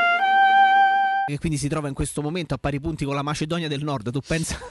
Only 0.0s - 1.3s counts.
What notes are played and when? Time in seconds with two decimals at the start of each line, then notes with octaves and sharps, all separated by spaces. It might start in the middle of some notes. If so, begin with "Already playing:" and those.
Already playing: F5
0.24 G5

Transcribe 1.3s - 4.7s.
che quindi si trova in questo momento a pari punti con la Macedonia del Nord. Tu pensa